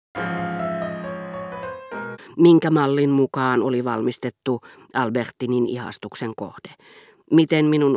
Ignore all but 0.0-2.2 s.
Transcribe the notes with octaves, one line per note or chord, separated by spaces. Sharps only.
A1 G#2 F3 G#3 F5
F5
E5
D#5
C#5
C#5
B4
C5
B2 G#3 A#4